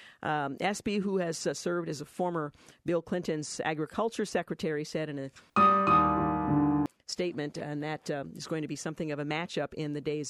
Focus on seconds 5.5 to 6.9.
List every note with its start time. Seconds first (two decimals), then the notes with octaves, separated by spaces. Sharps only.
5.56 G3 D#6
5.87 D#2 D#6
6.17 D#2
6.48 D3